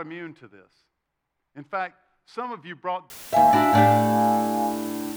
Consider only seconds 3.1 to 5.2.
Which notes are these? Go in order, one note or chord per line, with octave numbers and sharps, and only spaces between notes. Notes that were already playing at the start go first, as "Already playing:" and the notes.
D#2 E5 F5 G#5
D4 E4 F#4
A2 D4 G4